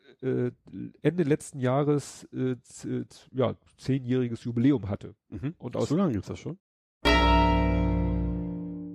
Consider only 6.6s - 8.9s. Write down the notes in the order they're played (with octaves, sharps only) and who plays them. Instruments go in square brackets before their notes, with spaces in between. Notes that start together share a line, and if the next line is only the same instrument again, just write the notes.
[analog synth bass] B1 [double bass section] G2 B2 F3 [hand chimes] D4 [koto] A#4 E5 A#5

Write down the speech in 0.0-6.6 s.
äh, Ende letzten Jahres äh, z- ja zehnjähriges Jubiläum hatte. Mhm. Und aus so lange gibt's das schon?